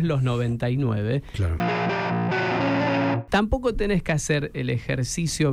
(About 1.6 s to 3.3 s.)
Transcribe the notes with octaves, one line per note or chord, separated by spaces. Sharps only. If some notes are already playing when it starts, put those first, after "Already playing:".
Already playing: A#2 F3
G#4
G4
A#2 F3 F#4
C4
C#4
D4
C#4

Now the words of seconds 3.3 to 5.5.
tampoco tenés que hacer el ejercicio